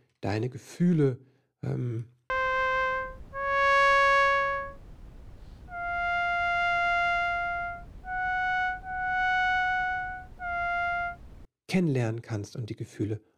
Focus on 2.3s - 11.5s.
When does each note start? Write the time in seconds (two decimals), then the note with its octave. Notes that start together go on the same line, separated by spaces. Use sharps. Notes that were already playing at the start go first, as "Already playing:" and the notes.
Already playing: C5
3.34 C#5
5.70 F5
8.06 F#5
8.84 F#5
10.42 F5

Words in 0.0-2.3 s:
deine Gefühle ähm,